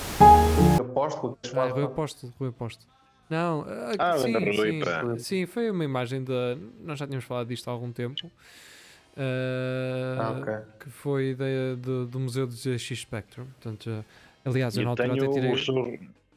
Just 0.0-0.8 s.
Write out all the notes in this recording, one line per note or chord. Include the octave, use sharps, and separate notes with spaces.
D#2 G#4 G#5
D3 F3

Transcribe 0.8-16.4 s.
Apóstolo. que Ah, Rui Apóstolo, Rui Apóstolo. Não, ah, Ah, sim, sim, pá. sim, foi uma imagem da. Nós já tínhamos falado disto há algum tempo. ah, Ah, ok. Que foi da- do, do Museu do ZX Spectrum. Portanto, aliás, eu na altura tenho até tirei, o.